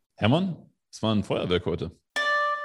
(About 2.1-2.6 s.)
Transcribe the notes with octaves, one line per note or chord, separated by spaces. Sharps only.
D5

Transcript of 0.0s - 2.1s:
Hermann, es war ein Feuerwerk heute.